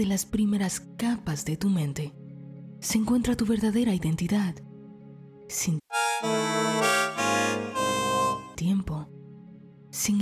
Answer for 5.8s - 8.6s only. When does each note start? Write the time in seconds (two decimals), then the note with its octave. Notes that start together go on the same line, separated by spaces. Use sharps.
5.93 A#4 F5 G#5
6.22 D#3 A3 E4
6.81 G4 C#5 F5
7.17 G#2 A#3 C#4 F4
7.74 C2 G#2 C5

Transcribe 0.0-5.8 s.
las primeras capas de tu mente, se encuentra tu verdadera identidad, sin